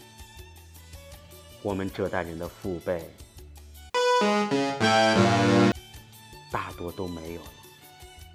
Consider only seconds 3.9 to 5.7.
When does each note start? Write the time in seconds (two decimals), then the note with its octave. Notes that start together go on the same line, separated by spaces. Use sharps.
3.94 B4
4.21 G#3
4.51 C#3
4.81 A2 A3 G5
5.16 G2 A#2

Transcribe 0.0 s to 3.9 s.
我们这代人的父辈，